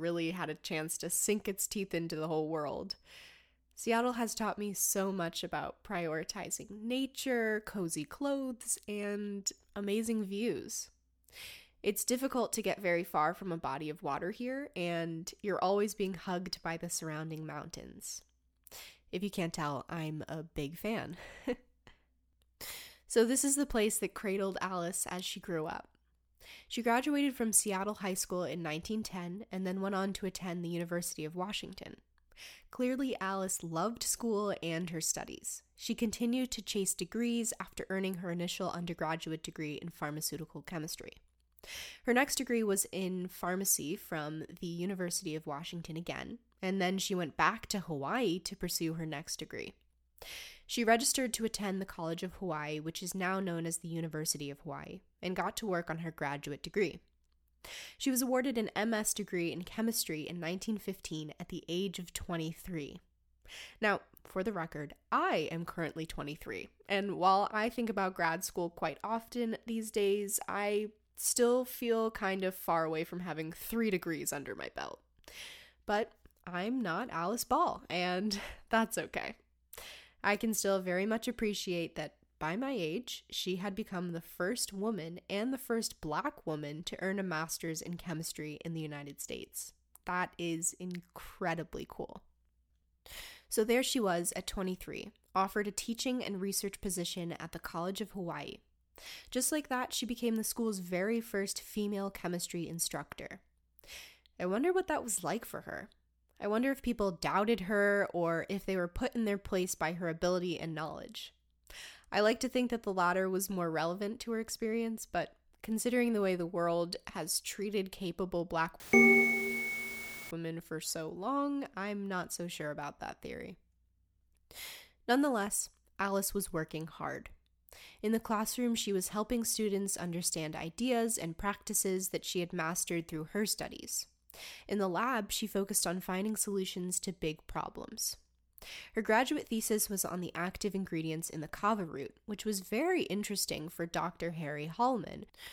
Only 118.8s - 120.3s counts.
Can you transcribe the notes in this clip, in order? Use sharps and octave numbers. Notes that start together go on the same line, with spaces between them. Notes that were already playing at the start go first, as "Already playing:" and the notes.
A#3 G4 C#7